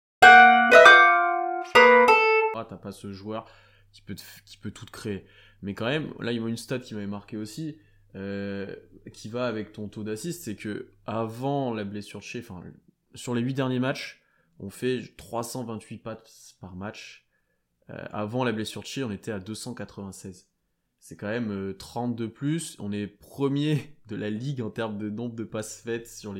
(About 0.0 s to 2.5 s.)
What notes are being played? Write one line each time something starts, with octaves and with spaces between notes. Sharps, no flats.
A#3 F#5 F#6 G6
B4 D#5 E5
F4 F#5 D6 G6
A#3 B4 A#5 D#6
A4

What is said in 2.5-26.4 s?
T'as pas ce joueur qui peut, qui peut tout créer. Mais quand même, là, il y a une stat qui m'avait marqué aussi, euh, qui va avec ton taux d'assist, c'est que avant la blessure de chez, enfin, sur les 8 derniers matchs, on fait 328 passes par match. Euh, avant la blessure de chez, on était à 296. C'est quand même 30 euh, de plus. On est premier de la ligue en termes de nombre de passes faites sur les